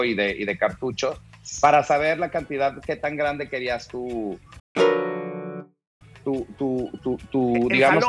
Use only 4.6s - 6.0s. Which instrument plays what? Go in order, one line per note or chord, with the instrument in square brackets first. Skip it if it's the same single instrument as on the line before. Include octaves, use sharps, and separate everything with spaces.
[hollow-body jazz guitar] D3 F3 F#3 A#4 B4